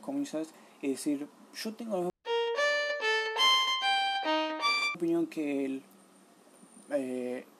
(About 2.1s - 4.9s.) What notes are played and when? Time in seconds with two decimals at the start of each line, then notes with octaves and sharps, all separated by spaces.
2.26 A#4
2.56 D5
3.02 A4
3.38 C6
3.82 G5
4.25 D#4
4.61 D6